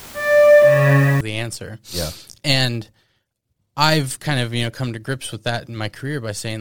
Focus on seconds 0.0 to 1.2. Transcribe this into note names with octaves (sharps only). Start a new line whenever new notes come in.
D5
C#3